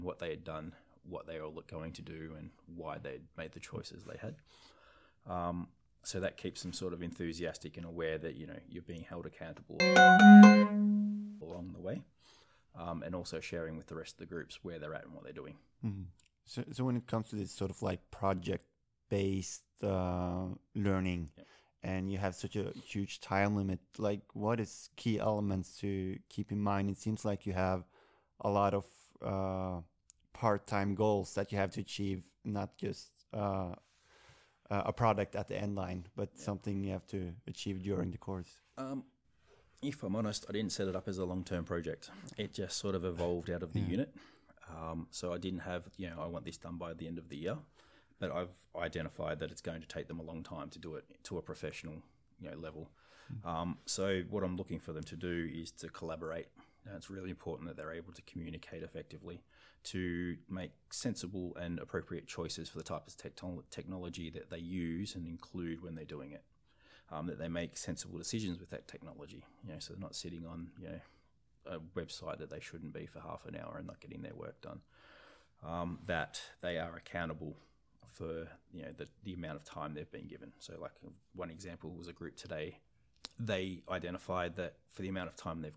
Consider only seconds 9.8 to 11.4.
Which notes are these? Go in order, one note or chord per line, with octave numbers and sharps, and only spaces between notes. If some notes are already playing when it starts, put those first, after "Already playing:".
Already playing: F#3 C5
F#5
G#3 F#5
C5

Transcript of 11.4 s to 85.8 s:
along the way, um, and also sharing with the rest of the groups where they're at and what they're doing. So, so when it comes to this sort of like project based uh, learning, and you have such a huge time limit, like what is key elements to keep in mind? It seems like you have a lot of uh, part time goals that you have to achieve, not just uh, uh, a product at the end line, but something you have to achieve during the course. If I'm honest, I didn't set it up as a long term project. It just sort of evolved out of the unit. Um, so I didn't have, you know, I want this done by the end of the year, but I've identified that it's going to take them a long time to do it to a professional, you know, level. Um, so what I'm looking for them to do is to collaborate. It's really important that they're able to communicate effectively, to make sensible and appropriate choices for the type of techno- technology that they use and include when they're doing it um, that they make sensible decisions with that technology. You know, so they're not sitting on you know a website that they shouldn't be for half an hour and not getting their work done. Um, that they are accountable for you know the, the amount of time they've been given. So, like one example was a group today. They identified that for the amount of time they've